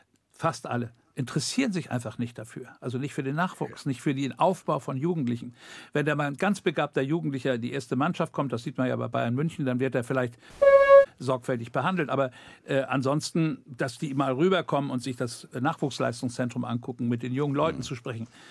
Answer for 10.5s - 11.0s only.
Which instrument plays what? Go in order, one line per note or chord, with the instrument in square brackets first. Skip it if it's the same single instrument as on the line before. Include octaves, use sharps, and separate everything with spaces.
[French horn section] C#5